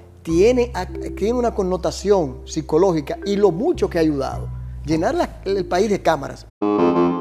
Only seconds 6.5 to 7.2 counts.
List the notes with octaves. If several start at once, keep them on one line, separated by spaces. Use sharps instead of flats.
G#2
F2
F2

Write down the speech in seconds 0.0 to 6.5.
tiene, tiene una connotación psicológica y lo mucho que ha ayudado llenar el país de cámaras.